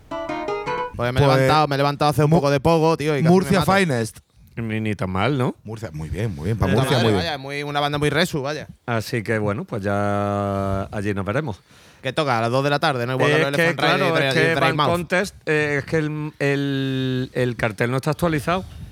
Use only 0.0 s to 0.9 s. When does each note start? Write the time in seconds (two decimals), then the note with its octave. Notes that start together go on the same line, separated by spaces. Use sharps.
0.11 D4 E4
0.29 A#2 D#4 F4
0.48 G#4 A#4
0.66 F3 A3 A4 B4
0.78 B4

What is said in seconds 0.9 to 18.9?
Pues me he Pues, levantado, me he levantado hace un Mu- poco de poco, tío. y casi Murcia me mato. Finest. Ni, ni tan mal, ¿no? Murcia, muy bien, muy bien. Para Puta Murcia, madre, muy bien. vaya, muy, una banda muy resu, vaya. Así que bueno, pues ya allí nos veremos. Que toca a las 2 de la tarde, ¿no? Igual que es los que, Elephant Ride y claro, es y que Mouth. Contest, eh, es que el, el- el cartel no está actualizado.